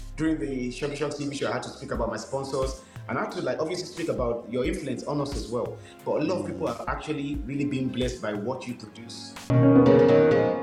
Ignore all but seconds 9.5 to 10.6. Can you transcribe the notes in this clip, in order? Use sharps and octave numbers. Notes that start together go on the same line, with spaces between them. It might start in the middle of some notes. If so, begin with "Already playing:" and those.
Already playing: B2 D#3 A#3 C#4
C#4
B3
C#3 F3 A#3
F3
D#3 F#3
F3 G#3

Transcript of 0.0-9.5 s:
during the Shock TV show. I had to speak about my sponsors and I had to like obviously speak about your influence on us as well. But a lot of people are actually really being blessed by what you produce